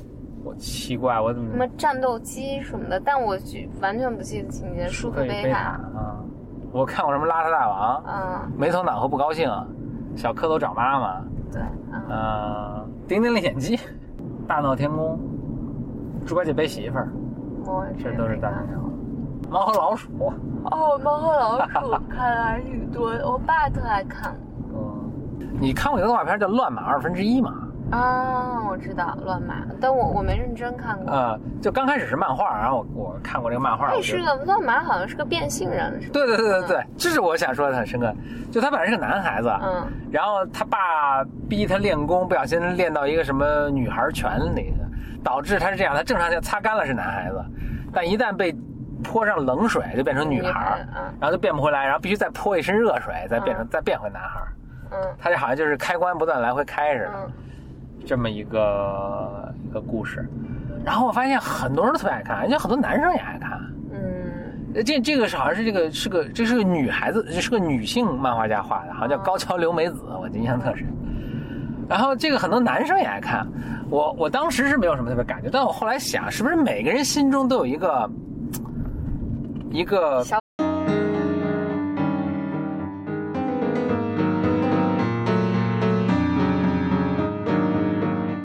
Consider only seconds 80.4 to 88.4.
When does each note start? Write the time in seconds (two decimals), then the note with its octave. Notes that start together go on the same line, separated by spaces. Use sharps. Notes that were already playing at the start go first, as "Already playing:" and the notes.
80.59 F#2 D#4
80.87 D#3 G#3
81.14 F#2 D4
81.41 D#3 G#3
81.69 G2 D4
81.97 D#3 G3 C#4
82.24 G2
82.52 D#3 G3
82.79 G2
83.07 D#3 G#3
83.34 G2 C4
83.48 B3
83.62 G#3 A#3
83.66 D#3
83.75 B3
83.89 G#2 A#3
84.17 D#3 F#3 A#3
84.43 G#2 B3
84.62 C4
84.71 D#3 F#3 A#3
84.99 A#2
85.26 F#3 A3
85.54 A#2
85.81 F#3 A3
86.08 F2 D4
86.36 C#3 F#3
86.63 F2
86.91 C#3 F#3
87.18 G#2 D#4
87.46 D#3 F#3 A#3 D4
87.74 G#2
88.02 D#3 F#3 A#3
88.29 D4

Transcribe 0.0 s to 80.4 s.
我奇怪，我怎么什么战斗机什么的，但我就完全不记得情节。舒克贝塔啊？我看过什么邋遢大王，嗯，没头脑和不高兴，小蝌蚪找妈妈，对，嗯呃，丁丁历险记，大闹天宫，猪八戒背媳妇儿，我这都是大青年。猫和老鼠，哦，猫和老鼠 看的还挺多的，我爸特爱看。嗯，你看过一个动画片叫《乱马二分之一》吗？啊，我知道乱马，但我我没认真看过。呃，就刚开始是漫画，然后我我看过这个漫画，那是个乱马，好像是个变性人，是吧？对对对对对，这是我想说的很深刻。就他本来是个男孩子，嗯然后他爸逼他练功，不小心练到一个什么女孩拳里的，导致他是这样，他正常就擦干了是男孩子，但一旦被泼上冷水就变成女孩女孩嗯，然后就变不回来，然后必须再泼一身热水再变成嗯再变回男孩。嗯他这好像就是开关不断来回开似的。嗯这么一个一个故事。然后我发现很多人都特别爱看，而且很多男生也爱看。嗯这这个是好像是这个是个这是个女孩子，这是个女性漫画家画的，好像叫高桥留美子，我印象特深。然后这个很多男生也爱看，我我当时是没有什么特别感觉，但我后来想，是不是每个人心中都有一个一个